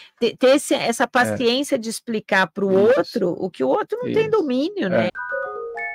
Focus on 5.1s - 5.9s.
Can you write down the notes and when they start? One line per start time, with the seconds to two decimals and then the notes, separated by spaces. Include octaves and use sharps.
5.15 B5 D#6 F#6 G6
5.29 C5 C#5 D#6 F#6
5.43 G#4 F#5 D#6
5.56 A#4
5.75 F5 G#5 A6 C#7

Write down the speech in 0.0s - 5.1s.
ter, ter esse- essa paciência de explicar para o outro o que o outro não tem domínio, né?